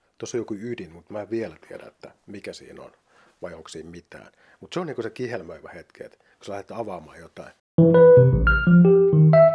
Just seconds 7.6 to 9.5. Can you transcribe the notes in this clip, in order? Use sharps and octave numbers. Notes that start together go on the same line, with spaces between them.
E3
B4
C3
A1
F6
F3
G4
D#3
E5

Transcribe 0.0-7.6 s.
tuossa on joku ydin, mutta mä en vielä tiedä, että mikä siinä on vai onko siinä mitään. Mutta se on niin se kihelmöivä hetki, että kun sä lähdet avaamaan jotain.